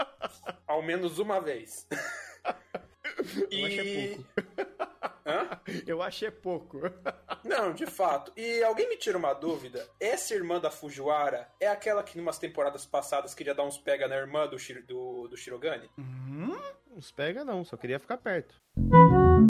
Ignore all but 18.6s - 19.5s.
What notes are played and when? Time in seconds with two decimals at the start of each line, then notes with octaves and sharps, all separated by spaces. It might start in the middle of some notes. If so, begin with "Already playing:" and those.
18.77 F1
18.93 E3 C#4 B4
19.08 C2 F#2 C#3 F#4
19.24 E2
19.36 C#3 A3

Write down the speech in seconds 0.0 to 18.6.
Ao menos uma vez. Eu e... achei pouco. Hã? Eu achei pouco. Não, de fato. E alguém me tira uma dúvida. Essa irmã da Fujiwara é aquela que, numas temporadas passadas, queria dar uns pega na irmã do, do, do Shirogane? Hum? Uns pega não, só queria ficar perto.